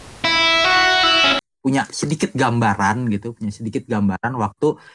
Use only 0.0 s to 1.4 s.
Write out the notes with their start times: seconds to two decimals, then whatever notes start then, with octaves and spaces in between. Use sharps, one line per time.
0.25 E4
0.64 F#4
1.03 E4
1.24 C#4